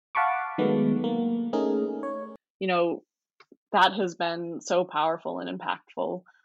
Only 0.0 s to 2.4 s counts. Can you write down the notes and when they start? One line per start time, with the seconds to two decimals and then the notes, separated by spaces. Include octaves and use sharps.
0.15 F5 F#5 A5 B5 C#6 D6
0.58 D#3 F#3 G#3 A3 B3
1.04 A#3
1.53 A3 C#4 D#4 G#4 A#4
2.03 C#5